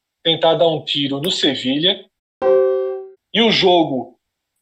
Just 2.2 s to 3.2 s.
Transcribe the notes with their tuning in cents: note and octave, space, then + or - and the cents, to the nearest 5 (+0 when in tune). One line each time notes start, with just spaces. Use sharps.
G4 -40 C5 +0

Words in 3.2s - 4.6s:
E o jogo,